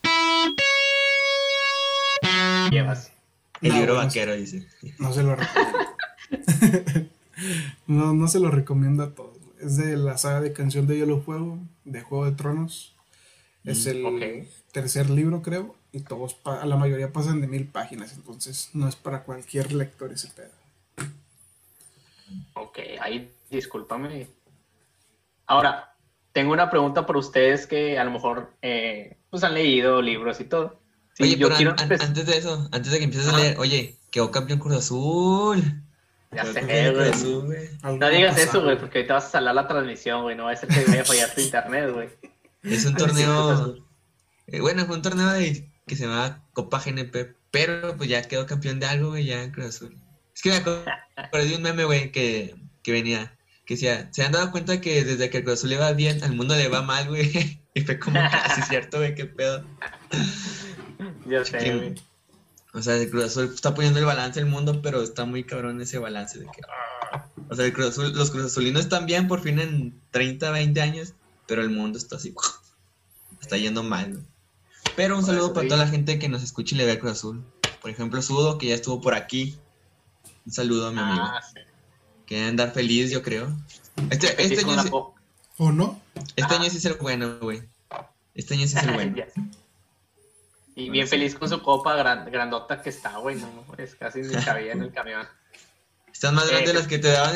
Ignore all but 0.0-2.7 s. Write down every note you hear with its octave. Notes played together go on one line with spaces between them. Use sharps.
E4
C#5
F#3